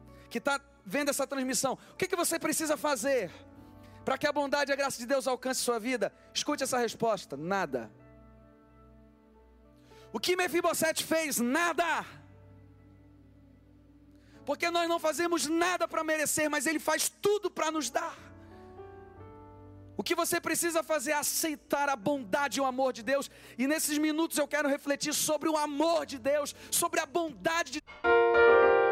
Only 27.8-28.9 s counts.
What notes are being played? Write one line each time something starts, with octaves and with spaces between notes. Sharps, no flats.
F4 A#4
A#4 D5
G4 C5
G4 C5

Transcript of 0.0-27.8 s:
que está vendo essa transmissão, o que, que você precisa fazer para que a bondade e a graça de Deus alcance sua vida? Escute essa resposta: nada. O que Mefibosete fez? Nada. Porque nós não fazemos nada para merecer, mas Ele faz tudo para nos dar. O que você precisa fazer é aceitar a bondade e o amor de Deus. E nesses minutos eu quero refletir sobre o amor de Deus, sobre a bondade de